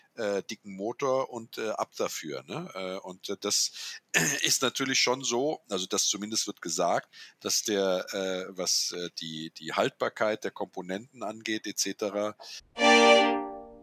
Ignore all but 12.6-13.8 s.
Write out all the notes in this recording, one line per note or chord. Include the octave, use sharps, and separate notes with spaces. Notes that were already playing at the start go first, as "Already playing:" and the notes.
A#3 D4 G4 D5